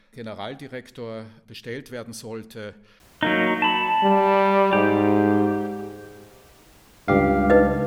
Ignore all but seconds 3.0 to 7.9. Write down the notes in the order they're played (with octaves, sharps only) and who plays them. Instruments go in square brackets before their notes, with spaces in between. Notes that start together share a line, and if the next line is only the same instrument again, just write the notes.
[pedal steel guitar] F#3 A#3 D#4
A5 B5
[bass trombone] G3
[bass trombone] G#2 [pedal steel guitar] G4
[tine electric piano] C#2 G4 F5 [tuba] G2
[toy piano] D#4 B4 D#5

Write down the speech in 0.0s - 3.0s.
Generaldirektor bestellt werden sollte,